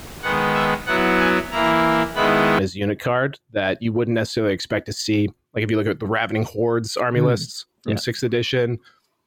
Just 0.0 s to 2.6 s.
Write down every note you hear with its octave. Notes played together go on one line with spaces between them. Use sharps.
D#3 G#3 B3 F#5
E5
F#3 B3 E4 F#5
G#5
E3 A#3 E4 A#5
D#3 G#3 B3 E4 B5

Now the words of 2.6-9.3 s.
his unit card that you wouldn't necessarily expect to see. Like if you look at the Ravening Hordes army mm. lists from yeah. sixth edition,